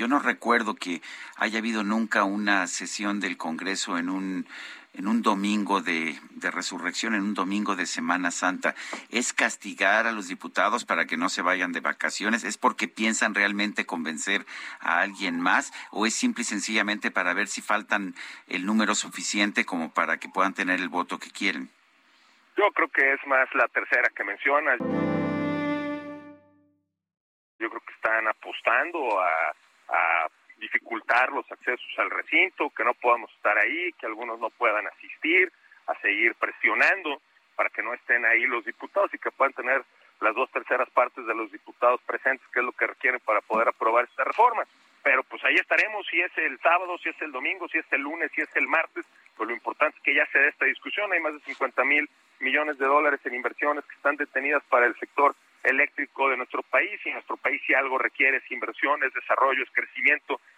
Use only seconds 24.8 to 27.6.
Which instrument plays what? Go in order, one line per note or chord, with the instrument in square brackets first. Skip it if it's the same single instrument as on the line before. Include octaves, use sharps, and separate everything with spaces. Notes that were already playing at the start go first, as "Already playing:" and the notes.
Already playing: [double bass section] G2 E3 A3 C4
[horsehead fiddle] D4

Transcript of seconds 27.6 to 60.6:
Yo creo que están apostando a, a dificultar los accesos al recinto, que no podamos estar ahí, que algunos no puedan asistir, a seguir presionando para que no estén ahí los diputados y que puedan tener las dos terceras partes de los diputados presentes, que es lo que requieren para poder aprobar esta reforma. pero pues ahí estaremos si es el sábado, si es el domingo, si es el lunes, si es el martes, pues lo importante es que ya se dé esta discusión, hay más de 50 mil millones de dólares en inversiones que están detenidas para el sector eléctrico de nuestro país y nuestro país si algo requiere es inversiones, desarrollo, es crecimiento